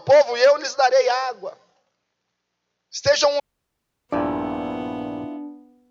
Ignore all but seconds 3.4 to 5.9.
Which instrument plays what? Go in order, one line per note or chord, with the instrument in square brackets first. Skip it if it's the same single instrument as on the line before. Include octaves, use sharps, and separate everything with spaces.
[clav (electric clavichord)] A#1 G2 A#2 [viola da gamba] B3 [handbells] D4 [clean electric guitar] E4 F4 D5